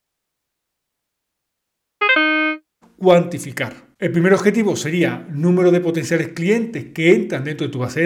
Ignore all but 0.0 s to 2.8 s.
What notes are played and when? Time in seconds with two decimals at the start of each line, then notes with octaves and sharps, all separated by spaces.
2.01 G#4
2.09 C5
2.16 D#4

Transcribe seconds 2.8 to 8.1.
cuantificar. El primer objetivo sería número de potenciales clientes que entran dentro de tu base de